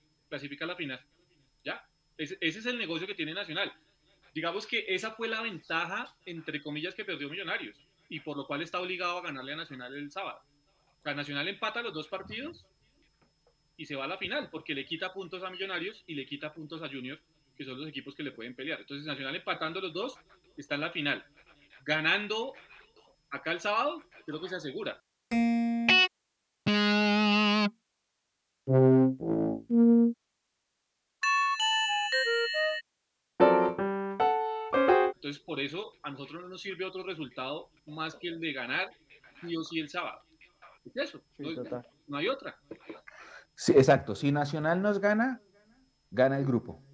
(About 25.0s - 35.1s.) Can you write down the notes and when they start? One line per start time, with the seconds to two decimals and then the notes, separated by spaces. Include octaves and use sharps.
25.32 A#3
25.90 F#4
26.68 G#3
28.68 C3
29.21 A1
29.71 A#3
31.23 C#6 A6 E7
31.60 A5 F#7
31.88 G#5
32.12 C5 A#6
32.25 A#4
32.54 D#5
33.40 F3 F#3 C4 A4 A#4 D5
33.78 G3
34.20 A4 F#5
34.73 C#4 C5 D6
34.88 F#4 G#4 C5 G5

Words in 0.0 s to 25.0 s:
clasifica a la final. ¿Ya? Ese, ese es el negocio que tiene Nacional. Digamos que esa fue la ventaja, entre comillas, que perdió Millonarios y por lo cual está obligado a ganarle a Nacional el sábado. O sea, Nacional empata los dos partidos y se va a la final, porque le quita puntos a Millonarios y le quita puntos a Junior, que son los equipos que le pueden pelear. Entonces, Nacional empatando los dos, está en la final. Ganando acá el sábado, creo que se asegura.